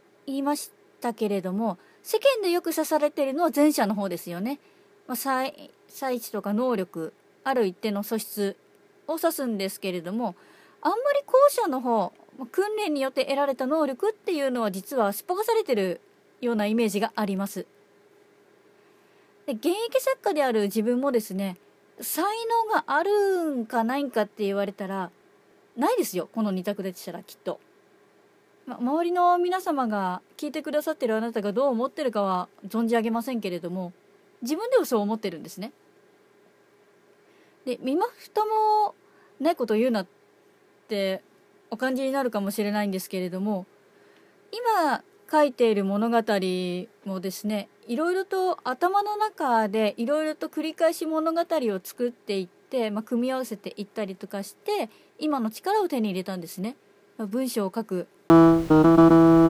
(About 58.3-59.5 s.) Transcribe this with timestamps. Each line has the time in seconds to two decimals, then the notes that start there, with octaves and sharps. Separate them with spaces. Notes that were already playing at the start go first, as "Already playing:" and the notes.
Already playing: E3
58.70 D#3
58.84 E3
58.97 E3
59.10 E3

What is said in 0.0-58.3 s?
言いましたけれども世間でよく指されてるのは前者の方ですよね。まあ、才才知とか能力ある一定の素質を指すんですけれどもあんまり後者の方訓練によって得られた能力っていうのは実はすっぽかされてるようなイメージがあります。で現役作家である自分もですね才能があるんかないんかって言われたら ないですよこの2択でしたらきっと。ま、周りの皆様が聞いてくださってるあなたがどう思ってるかは存じ上げませんけれども自分ではそう思ってるんですね。で身も蓋もないこと言うなってお感じになるかもしれないんですけれども今書いている物語もですねいろいろと頭の中でいろいろと繰り返し物語を作っていって、まあ、組み合わせていったりとかして今の力を手に入れたんですね。ま文章を書く